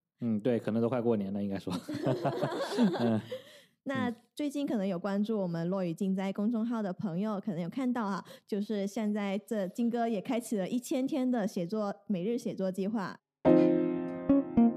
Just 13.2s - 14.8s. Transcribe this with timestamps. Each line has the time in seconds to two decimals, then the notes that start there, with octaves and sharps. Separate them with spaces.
13.45 F3 C4 D#4
14.29 C#4
14.57 A#3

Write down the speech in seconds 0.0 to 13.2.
嗯，对，可能都快过年了，应该说。嗯。那最近可能有关注我们落雨静灾公众号的朋友，可能有看到啊，就是现在这金哥也开启了一千天的写作每日写作计划。